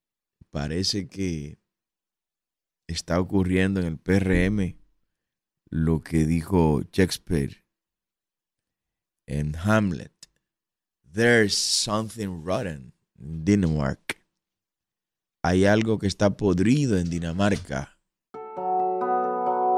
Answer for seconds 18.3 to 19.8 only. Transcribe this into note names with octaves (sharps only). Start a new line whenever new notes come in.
A4
F#3
E5
B3
A4
F#3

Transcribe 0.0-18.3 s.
Parece que está ocurriendo en el PRM lo que dijo Shakespeare en Hamlet. There's something rotten in Denmark. Hay algo que está podrido en Dinamarca.